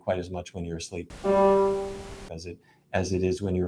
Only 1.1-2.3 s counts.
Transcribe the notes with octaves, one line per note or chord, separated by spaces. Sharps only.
G3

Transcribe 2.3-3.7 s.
as it as it is when you're